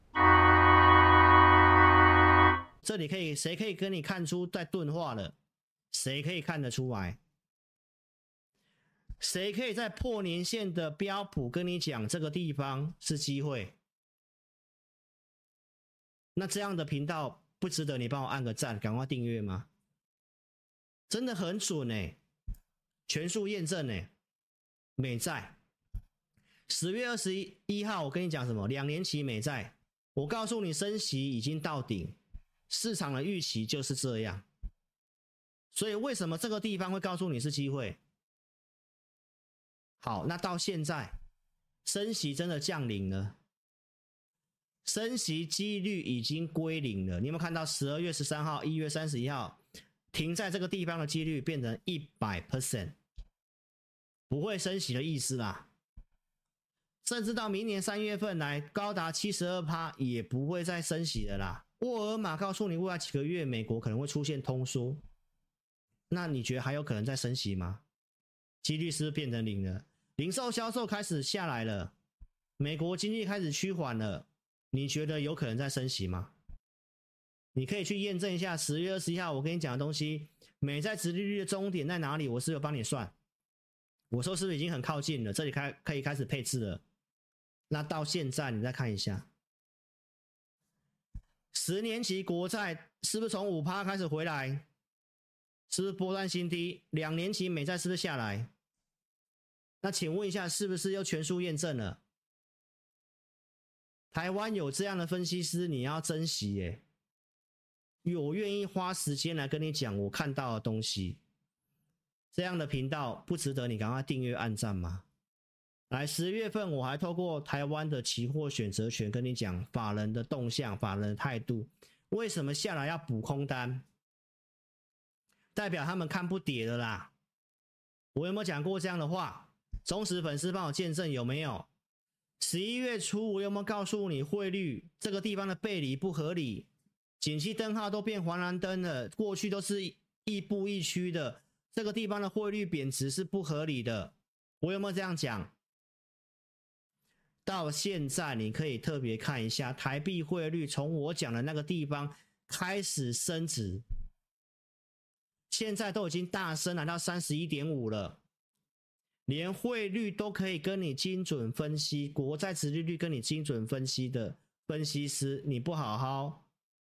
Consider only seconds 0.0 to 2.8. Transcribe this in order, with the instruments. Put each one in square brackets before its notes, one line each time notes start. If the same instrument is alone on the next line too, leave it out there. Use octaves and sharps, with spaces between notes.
[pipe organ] F2 D#4 F#4 B5 C#6